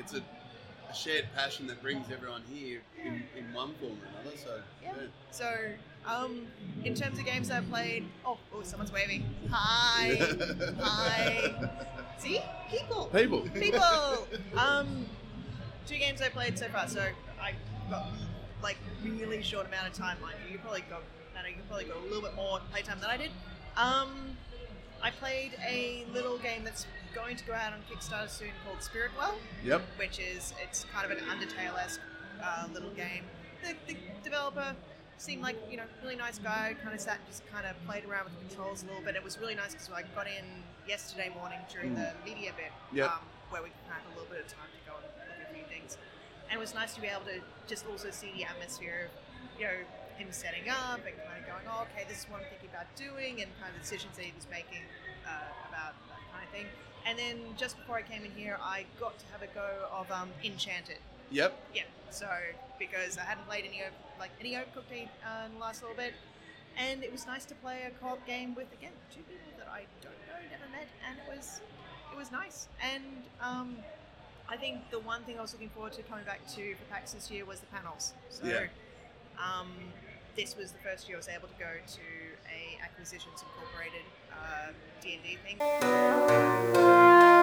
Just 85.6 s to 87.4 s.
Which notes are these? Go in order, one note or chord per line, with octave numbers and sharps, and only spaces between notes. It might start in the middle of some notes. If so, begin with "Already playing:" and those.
Already playing: D4
F#3 B3
D4
A#2
F3 F4
D#4